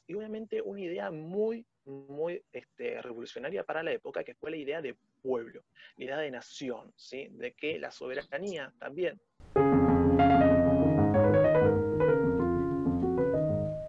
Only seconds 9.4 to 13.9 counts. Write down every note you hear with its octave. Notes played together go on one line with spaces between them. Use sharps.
C#3 G#4
F2
F2
C#3
C#3 F5
F2 F5
D#5
F2
C#3
D#3
G#2
G#2 C#5
B4
D#3 C#5
D#3 D#5
B4
G#2 A#4
G#2
D#3
B4
C#3 A#4
F2
F2 F4
C#3
C#3
F2
F2 F#4
C#3 B4
D#3 D#5
G#2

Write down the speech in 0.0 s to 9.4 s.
y obviamente una idea muy, muy este, revolucionaria para la época, que fue la idea de pueblo, la idea de nación, ¿sí? de que la soberanía también,